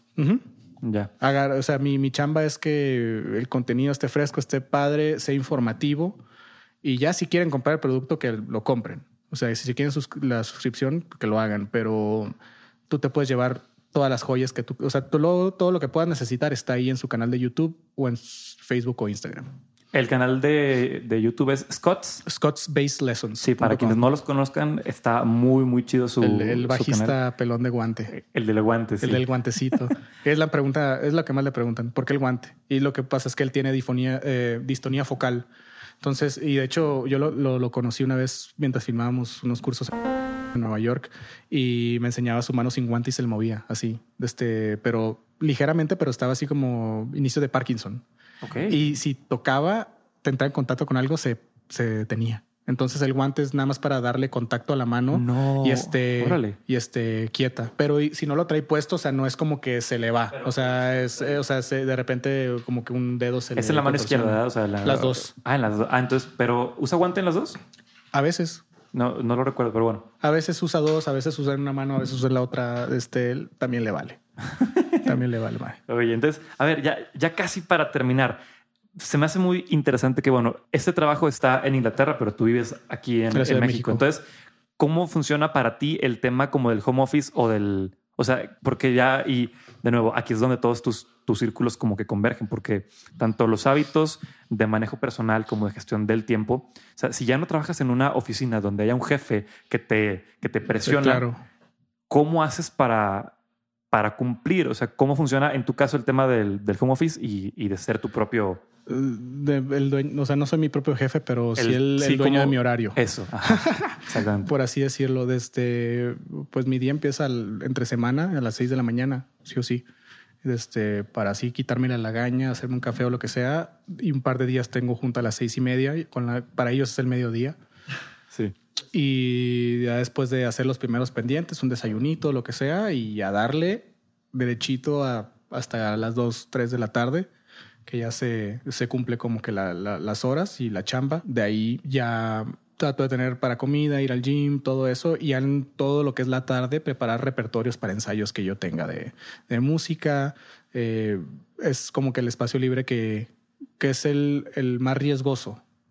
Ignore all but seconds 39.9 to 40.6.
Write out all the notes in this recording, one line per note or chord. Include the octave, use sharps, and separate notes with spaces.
A#3
C4